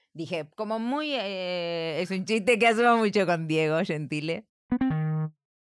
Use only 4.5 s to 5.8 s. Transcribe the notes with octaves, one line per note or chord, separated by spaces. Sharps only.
B3
C4
D#3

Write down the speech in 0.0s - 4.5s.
Dije, como muy. eh, es un chiste que hacemos mucho con Diego Gentile.